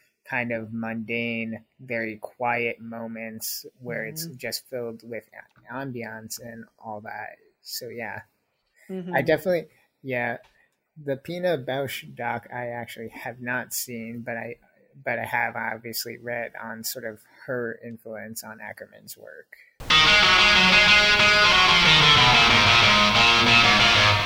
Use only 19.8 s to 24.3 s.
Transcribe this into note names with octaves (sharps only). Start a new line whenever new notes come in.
D#3
G#3
F#3
G#3
F#3
G#3
G#3
G#3
F3
F#3
F3
D#3
D3
B2
A#2
G#2
A#2
G#2
A#2
A#2
G#2
A#2
G#2